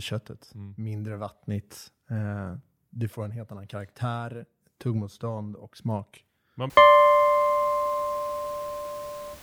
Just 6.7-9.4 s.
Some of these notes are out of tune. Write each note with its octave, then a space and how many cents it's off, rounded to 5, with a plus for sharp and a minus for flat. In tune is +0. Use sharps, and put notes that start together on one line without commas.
D5 +0 C6 +0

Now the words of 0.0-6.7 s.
köttet. Mm. Mindre vattnigt. Eh, det får en helt annan karaktär, tuggmotstånd och smak. Man